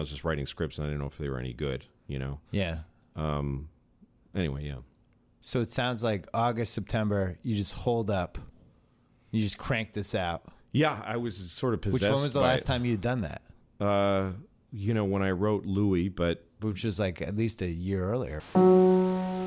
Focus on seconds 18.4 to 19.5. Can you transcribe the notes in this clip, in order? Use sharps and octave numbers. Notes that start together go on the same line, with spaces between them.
F#3